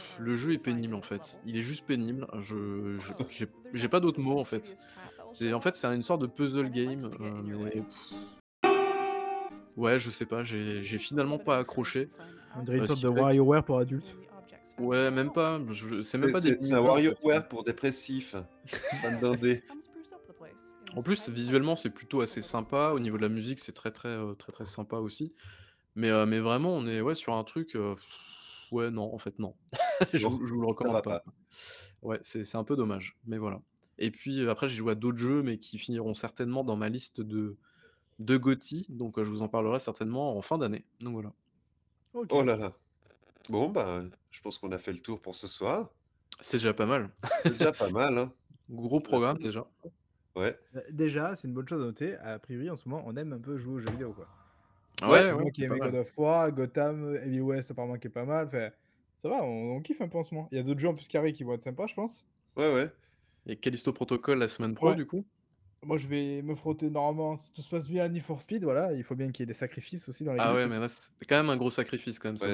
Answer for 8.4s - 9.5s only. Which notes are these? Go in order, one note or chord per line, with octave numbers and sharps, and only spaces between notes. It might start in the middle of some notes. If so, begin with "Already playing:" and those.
F#4 G4